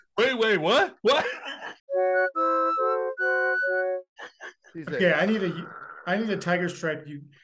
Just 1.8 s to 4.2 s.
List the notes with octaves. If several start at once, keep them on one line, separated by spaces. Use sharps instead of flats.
F#4 C#5
F#6
E4 C5 E6
F#4 A4 C5
F#4 C5 F#6
F#4 C#5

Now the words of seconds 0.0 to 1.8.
wait, wait, what? What?